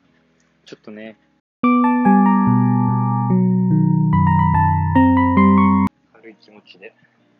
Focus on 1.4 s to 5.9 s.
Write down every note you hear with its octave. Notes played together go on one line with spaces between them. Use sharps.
B3 D6
A5
G3 G#5
A#5
B2
B2
F#3
D#3
F#2 B5
A#5
B5
F#2 A5
C4 A#5
B5
G3 C6
C#6